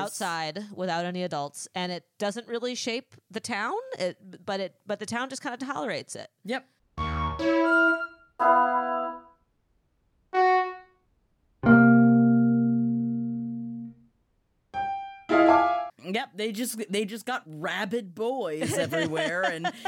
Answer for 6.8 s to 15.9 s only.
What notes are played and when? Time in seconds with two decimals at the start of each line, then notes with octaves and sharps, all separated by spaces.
6.98 D#2 C#6
7.39 E4 C#5
7.64 F6
8.39 B3 E4 B4 F5
10.34 F#4
11.63 C3 A#3
14.74 G5
15.29 E4 F4 G#4 D#5 F5
15.46 E5 F5 G#5 D6